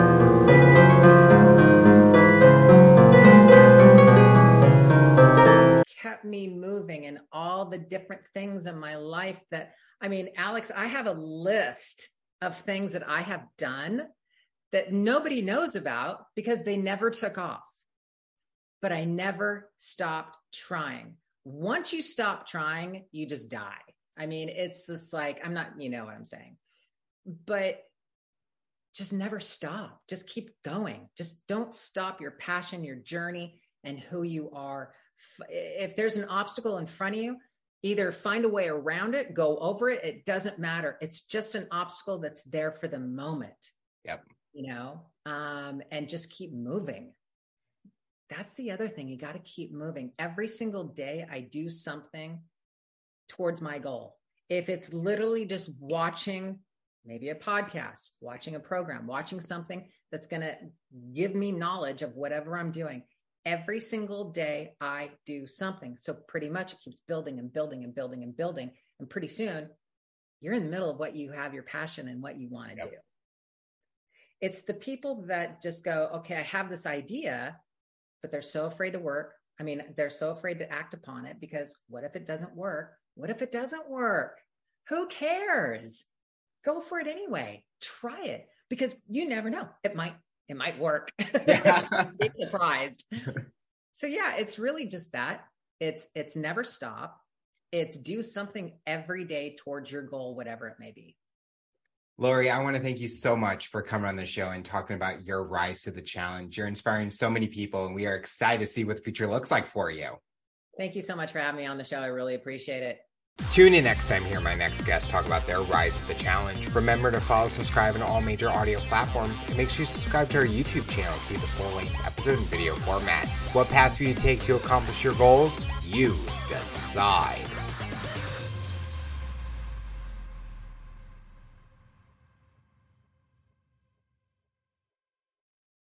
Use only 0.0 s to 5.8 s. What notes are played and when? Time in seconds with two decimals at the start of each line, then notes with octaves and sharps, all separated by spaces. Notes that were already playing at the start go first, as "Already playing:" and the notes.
Already playing: E2 B2 F3 A4
0.20 A#2
0.48 C#3 B4
0.62 B4
0.75 F#2 C5
0.89 C#5
1.03 F3
1.30 G#2
1.58 D#3
1.85 G#2
2.14 E3 B4
2.41 C#3 C5
2.69 F#3
2.97 A#2
3.12 B4
3.23 G#3 C5
3.48 B2 B4 C5
3.79 G3 C#5
3.98 C#5
4.07 B2
4.16 G#4
4.35 E3
4.62 C#3
4.90 D#3
5.17 C3
5.37 A#4
5.45 E3 A4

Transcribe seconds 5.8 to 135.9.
kept me moving in all the different things in my life that I mean Alex I have a list of things that I have done that nobody knows about because they never took off but I never stopped trying once you stop trying you just die I mean it's just like I'm not you know what I'm saying but just never stop. Just keep going. Just don't stop your passion, your journey, and who you are. If there's an obstacle in front of you, either find a way around it, go over it. It doesn't matter. It's just an obstacle that's there for the moment. Yep. You know, um, and just keep moving. That's the other thing. You got to keep moving. Every single day, I do something towards my goal. If it's literally just watching maybe a podcast, watching a program, watching something that's going to give me knowledge of whatever I'm doing. Every single day, I do something. So, pretty much it keeps building and building and building and building. And pretty soon, you're in the middle of what you have your passion and what you want to yep. do. It's the people that just go, okay, I have this idea, but they're so afraid to work. I mean, they're so afraid to act upon it because what if it doesn't work? What if it doesn't work? Who cares? Go for it anyway. Try it because you never know. It might it might work. Yeah. Be surprised. so yeah, it's really just that. It's it's never stop. It's do something every day towards your goal, whatever it may be. Lori, I want to thank you so much for coming on the show and talking about your rise to the challenge. You're inspiring so many people, and we are excited to see what the future looks like for you. Thank you so much for having me on the show. I really appreciate it. Tune in next time hear my next guest talk about their rise to the challenge. Remember to follow, subscribe on all major audio platforms, and make sure you subscribe to our YouTube channel to see the full-length episode in video format. What path will you take to accomplish your goals? You decide.